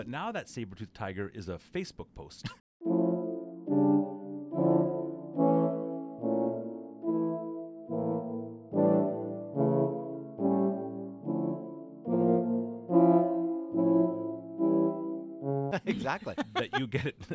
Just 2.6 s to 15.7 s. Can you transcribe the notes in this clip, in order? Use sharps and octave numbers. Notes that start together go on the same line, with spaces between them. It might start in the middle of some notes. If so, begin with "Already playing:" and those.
F3 A3 C#4 E4
C#3 G3 D4
D3 F3 C#4 E4
E3 A3 C#4
A#2 A3 C#4 E4
E3 A3 E4
A2 E3 A#3 E4
A2 E3 G3 D4
C#3 E3 A3 E4
A2 G3 C#4
D3 F3 A3 C#4 E4
A2 F3 A#3
F3 C#4 E4
A2 F3 C#4 E4
E3 G3 C#4 E4
C#3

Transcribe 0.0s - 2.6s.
But now that saber-toothed tiger is a Facebook post.